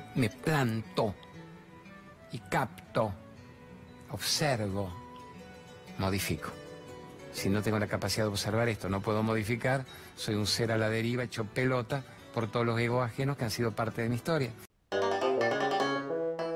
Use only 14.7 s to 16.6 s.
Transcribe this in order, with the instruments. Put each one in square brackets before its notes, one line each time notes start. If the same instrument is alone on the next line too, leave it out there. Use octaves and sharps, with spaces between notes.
[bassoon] G2 [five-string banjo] G#3
[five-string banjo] A#3
G3
[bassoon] C3 [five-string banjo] F3
[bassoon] A#2 [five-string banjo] G3
[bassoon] C#3 [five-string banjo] G#3
[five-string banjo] G3
G3
[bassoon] C#3 [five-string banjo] C#4
[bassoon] C#3
E3
[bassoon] E3 [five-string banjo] E4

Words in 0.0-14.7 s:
me planto y capto, observo, modifico. Si no tengo la capacidad de observar esto, no puedo modificar, soy un ser a la deriva hecho pelota por todos los egos ajenos que han sido parte de mi historia.